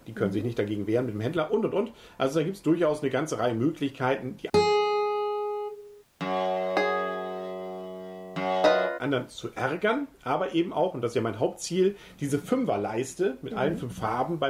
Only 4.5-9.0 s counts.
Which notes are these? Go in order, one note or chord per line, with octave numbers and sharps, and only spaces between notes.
G#4
F#2
G#4
F#2
F4 B4 D#5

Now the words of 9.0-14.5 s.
anderen zu ärgern, aber eben auch, und das ist ja mein Hauptziel, diese Fünferleiste mit Mhm. allen fünf Farben bei